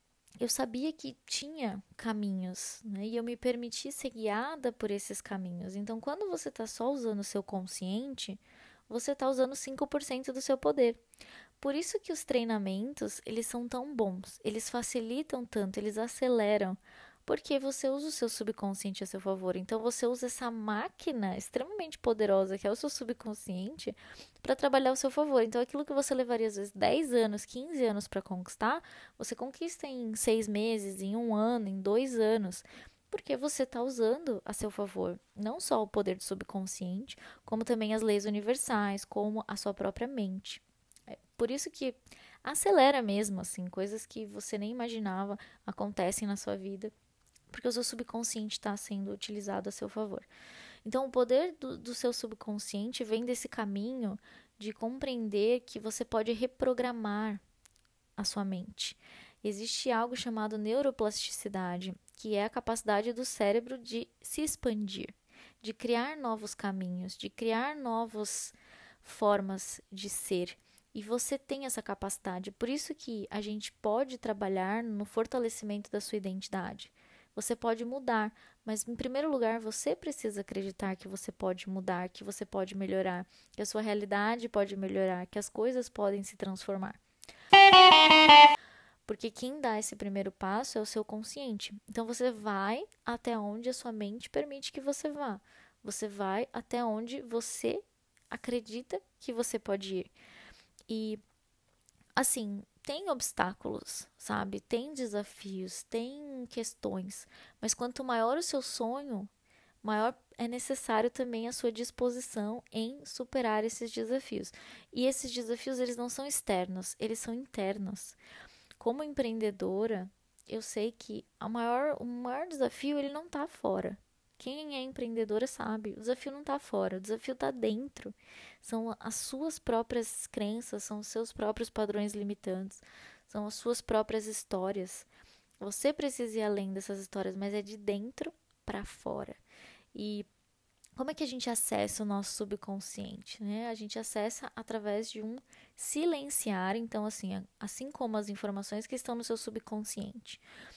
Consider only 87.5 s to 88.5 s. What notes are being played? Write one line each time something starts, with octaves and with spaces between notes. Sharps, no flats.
G4
F#4
D#4
D#4
D4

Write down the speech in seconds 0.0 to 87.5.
eu sabia que tinha caminhos, né? E eu me permiti ser guiada por esses caminhos. Então, quando você está só usando o seu consciente, você está usando 5% do seu poder. Por isso que os treinamentos, eles são tão bons, eles facilitam tanto, eles aceleram, Porque você usa o seu subconsciente a seu favor. Então você usa essa máquina extremamente poderosa que é o seu subconsciente para trabalhar ao seu favor. Então aquilo que você levaria às vezes 10 anos, 15 anos para conquistar, você conquista em seis meses, em um ano, em dois anos porque você está usando a seu favor não só o poder do subconsciente, como também as leis universais, como a sua própria mente. É por isso que acelera mesmo, assim, coisas que você nem imaginava acontecem na sua vida, porque o seu subconsciente está sendo utilizado a seu favor. Então, o poder do, do seu subconsciente vem desse caminho de compreender que você pode reprogramar a sua mente. Existe algo chamado neuroplasticidade, que é a capacidade do cérebro de se expandir, de criar novos caminhos, de criar novas formas de ser. E você tem essa capacidade, por isso que a gente pode trabalhar no fortalecimento da sua identidade. Você pode mudar, mas em primeiro lugar você precisa acreditar que você pode mudar, que você pode melhorar, que a sua realidade pode melhorar, que as coisas podem se transformar.